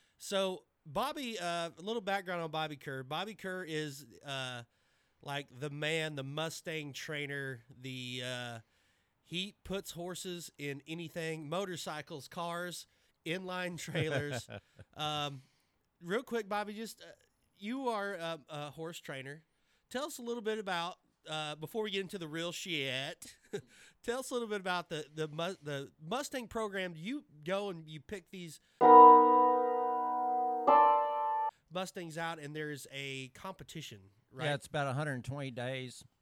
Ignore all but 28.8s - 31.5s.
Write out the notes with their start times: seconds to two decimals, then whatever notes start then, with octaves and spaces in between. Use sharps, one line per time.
28.81 B3 D#4 A#4 A#5
30.67 D5 A5 C6 E6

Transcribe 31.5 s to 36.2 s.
Mustangs out, and there's a competition, right? Yeah, it's about 120 days.